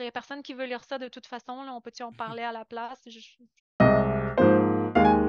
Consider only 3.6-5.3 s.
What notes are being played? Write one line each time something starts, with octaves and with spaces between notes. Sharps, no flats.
C2 C3 G#3 D#5
G#2 F3 A#3 C5
D#2 D#3 G#3 F5
G#5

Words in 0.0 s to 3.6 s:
Il n'y a personne qui veut lire ça de toute façon. Là. On peut-tu en parler à la place? Je, je-